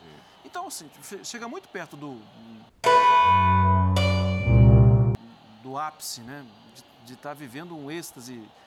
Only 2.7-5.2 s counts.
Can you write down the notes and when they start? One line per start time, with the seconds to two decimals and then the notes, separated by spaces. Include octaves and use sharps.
2.84 A3 B4
3.19 F#2
3.96 D5
4.41 C2 A#2